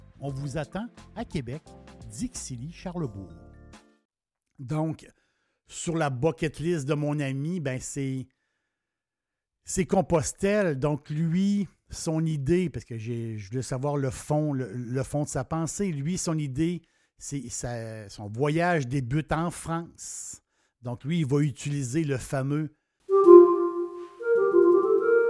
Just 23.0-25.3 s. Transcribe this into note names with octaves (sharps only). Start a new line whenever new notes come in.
G4
F4
A#4
G4
F4
F4
G4
A4
A#4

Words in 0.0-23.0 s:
On vous attend à Québec, Dixilly, Charlebourg. Donc, sur la bucket list de mon ami, ben c'est c'est Compostelle. Donc lui, son idée, parce que je veux savoir le fond, le, fond de sa pensée. Lui, son idée, c'est son voyage débute en France. Donc lui, il va utiliser le fameux